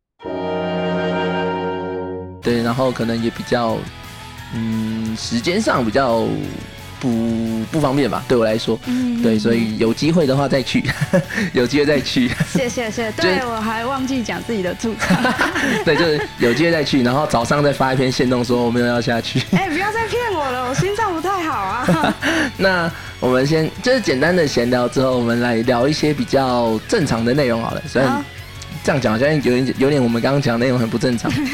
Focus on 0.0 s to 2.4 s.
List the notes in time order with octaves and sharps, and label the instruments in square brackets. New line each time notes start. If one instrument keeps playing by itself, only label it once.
[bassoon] F#2 [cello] F3 G5 [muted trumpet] D#4 [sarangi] A#4